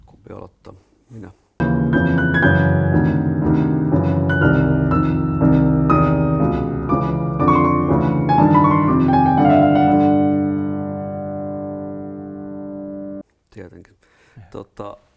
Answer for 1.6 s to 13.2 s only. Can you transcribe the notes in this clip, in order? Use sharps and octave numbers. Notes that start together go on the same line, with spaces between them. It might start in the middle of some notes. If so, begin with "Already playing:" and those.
Already playing: D#2 C#3 E3 G6
F2 C#3 E3 G6
F#6
G#6
F#2 C#3 E3 G6
D2 C3 D#3
D2 C3 D#3
F#2 C#3 E3
F#6
C2 C3 D#3 F6
F2 C3 D#3 E6
C2 C3 D#3
E2 C3 D#3 D#6
C#2 B2
C#2 C#3 E3 D6
F2 D3 D6
C#6
C6
C#6
D2 C#3 E3
G#5
G2 D#3 A5
B5
C#6
C6
F2 C3 D#3 D6
G5
G#5
G5
G2 D3 F#5
F5
E5
F5
F#5
G2 D3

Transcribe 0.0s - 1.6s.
Kumpi aloittaa? Minä,